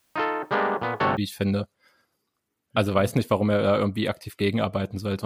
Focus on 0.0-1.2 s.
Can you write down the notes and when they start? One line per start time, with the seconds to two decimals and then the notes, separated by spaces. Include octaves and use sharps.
0.16 D#4 F4 A4
0.51 G3 G#3 A#3 B3 D4
0.81 A#2 B3
1.00 G1 C3 A3 F#4 A4 C#5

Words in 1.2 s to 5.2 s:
wie ich finde. Also weiß nicht, warum er irgendwie aktiv gegenarbeiten sollte.